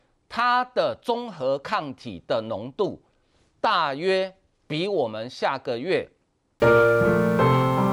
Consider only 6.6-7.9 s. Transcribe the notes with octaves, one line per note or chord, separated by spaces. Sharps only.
A#2 A#4 D5
F3 A3
C3 A4 C5
G3